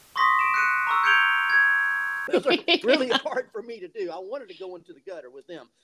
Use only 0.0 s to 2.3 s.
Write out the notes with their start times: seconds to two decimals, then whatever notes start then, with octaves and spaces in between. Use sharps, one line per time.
0.16 C6 C#6 D#6 A#6 B6
0.39 D7 E7
0.54 F#6 C#7 D#7
0.87 A#5 C#6 E6
1.04 G6 G#6 C#7 D7 F7 G7
1.50 G#6